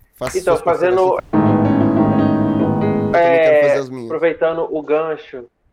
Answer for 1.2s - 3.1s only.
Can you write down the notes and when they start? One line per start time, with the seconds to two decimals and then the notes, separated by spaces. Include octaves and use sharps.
1.33 A1 G#2 D#3 A3
1.49 B3
1.65 C#4
1.81 E4
1.97 A1 G#2 D#3 E4
2.04 D#4
2.12 C#4
2.19 D#4
2.60 A1 G#2 D#3 B3
2.81 G#3